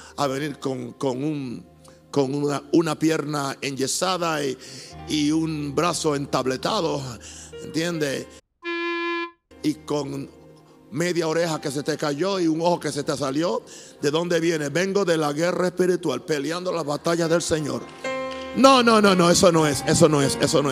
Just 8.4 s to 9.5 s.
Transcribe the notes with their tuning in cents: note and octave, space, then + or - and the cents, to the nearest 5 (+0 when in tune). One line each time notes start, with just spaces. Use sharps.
F4 -40